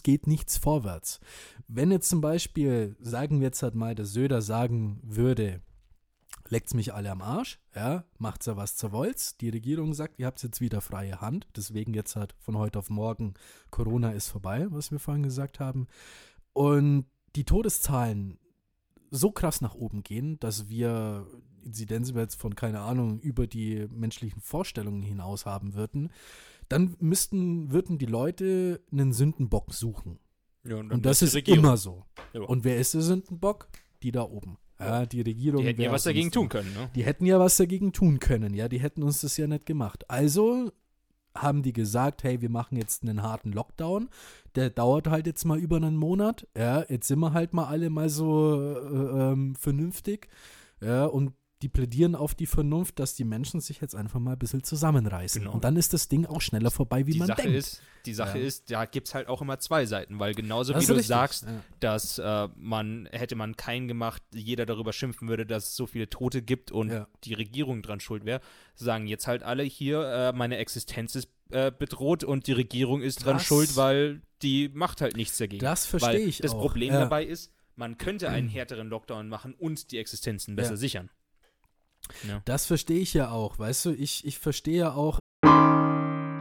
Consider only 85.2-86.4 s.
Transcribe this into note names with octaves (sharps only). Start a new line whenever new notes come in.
D#3 C#4 B5 C6 D6